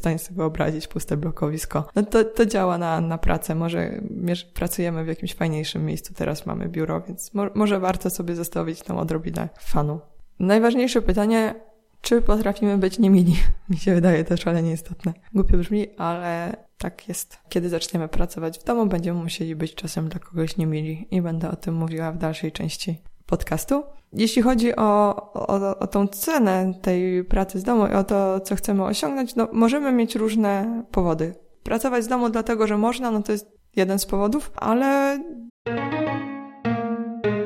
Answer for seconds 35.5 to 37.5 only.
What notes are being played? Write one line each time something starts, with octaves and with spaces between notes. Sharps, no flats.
A#3
C#4
D#4
C#4
A#3
G#3